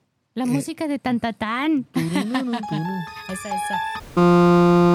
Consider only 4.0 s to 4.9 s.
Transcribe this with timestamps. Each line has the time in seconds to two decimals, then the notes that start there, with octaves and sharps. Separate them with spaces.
4.17 F3